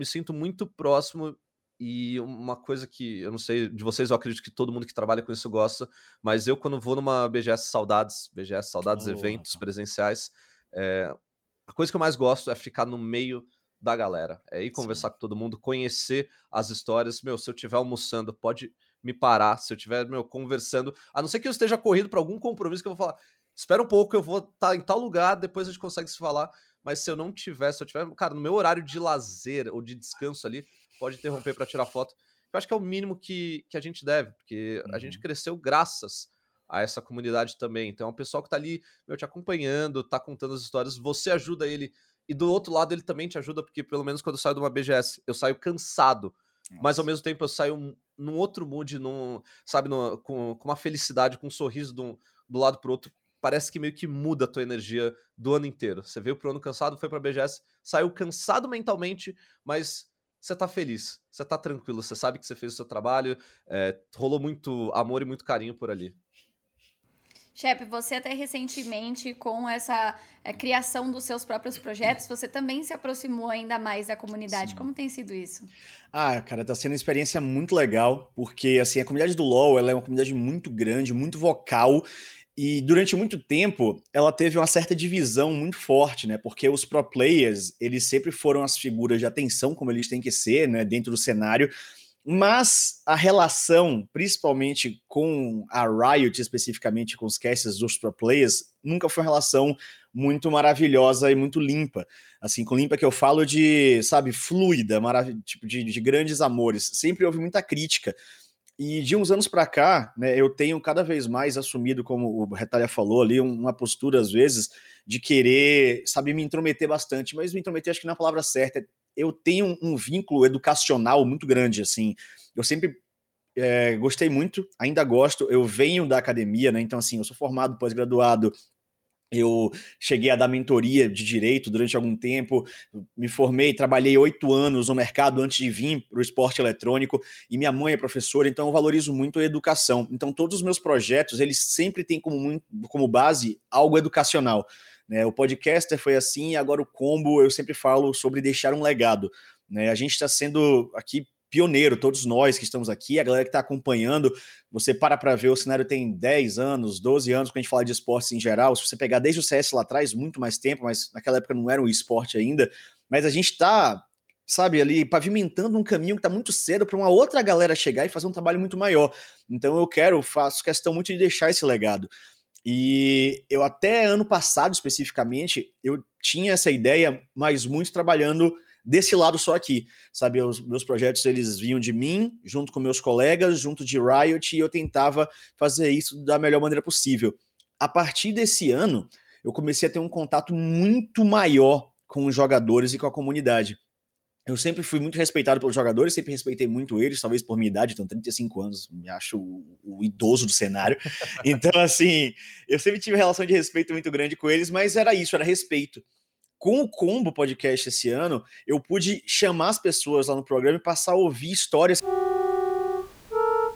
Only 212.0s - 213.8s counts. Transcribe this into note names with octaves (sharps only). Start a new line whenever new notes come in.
F#4 G4
A4 A#4